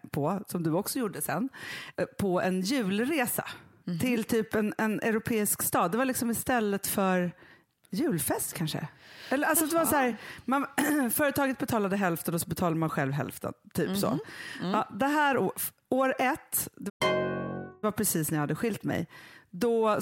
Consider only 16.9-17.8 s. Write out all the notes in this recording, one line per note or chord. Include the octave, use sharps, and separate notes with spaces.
F#1 F#4 C5 D#5 G#5 C6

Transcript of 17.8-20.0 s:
var precis när jag hade skilt mig, då